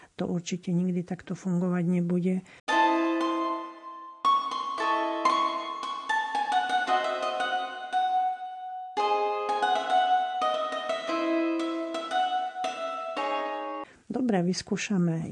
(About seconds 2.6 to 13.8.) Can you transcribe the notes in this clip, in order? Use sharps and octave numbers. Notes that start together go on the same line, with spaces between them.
E4 C5 D#5 A5
C6
C#6
C6
E4 A4 D#5 C#6
C6
C#6
C#6
A5
G#5
F#5
F#5
F#4 C5 D#5 E5
E5
D#5
F#5
F#5
G#4 C5 D#5
G#5
F#5
E5
F#5
D#5
E5
D#5
E5
E4 C5 D#5
E5
E5
F#5
E5
D#4 G#4 C#5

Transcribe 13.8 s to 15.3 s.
Dobre, vyskúšame.